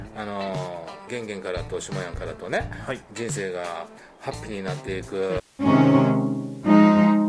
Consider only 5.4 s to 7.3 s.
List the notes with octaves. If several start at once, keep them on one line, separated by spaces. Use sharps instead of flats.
C3 D#3 G#3 C#4
F3 G#3 D#4